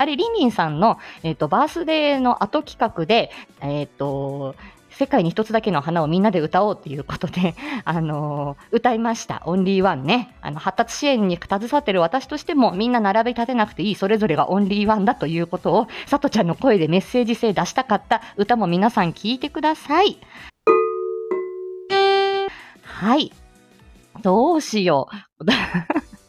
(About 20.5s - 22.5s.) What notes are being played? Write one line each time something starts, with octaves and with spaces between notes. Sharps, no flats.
F#4 A4
F#4
G4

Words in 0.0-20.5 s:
あれ、リミンさんの、えっ、と、バースデーの後企画で、えっ、と、世界に一つだけの花をみんなで歌おうっていうことで、 あのー歌いました。オンリーワンね。あの、発達支援に携わってる私としても、みんな並び立てなくていい、それぞれがオンリーワンだということを、さとちゃんの声でメッセージ性出したかった歌も皆さん聞いてください。